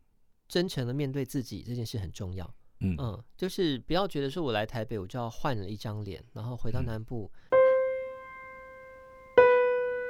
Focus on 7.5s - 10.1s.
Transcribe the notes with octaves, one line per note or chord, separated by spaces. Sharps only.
C5
B4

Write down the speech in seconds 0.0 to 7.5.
真诚的面对自己这件事很重要。嗯嗯，就是不要觉得说我来台北我就要换了一张脸，然后回到南部